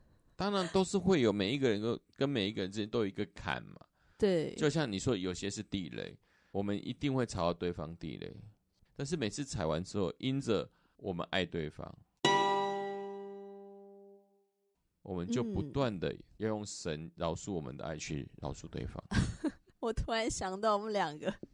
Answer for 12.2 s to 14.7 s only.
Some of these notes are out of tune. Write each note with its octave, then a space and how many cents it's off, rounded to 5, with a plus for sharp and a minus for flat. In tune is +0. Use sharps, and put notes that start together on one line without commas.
G3 +25 B5 -20